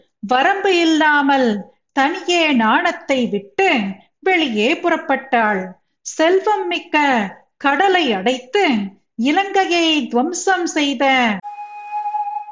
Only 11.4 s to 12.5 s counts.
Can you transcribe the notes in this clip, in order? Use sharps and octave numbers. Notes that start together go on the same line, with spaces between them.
G#5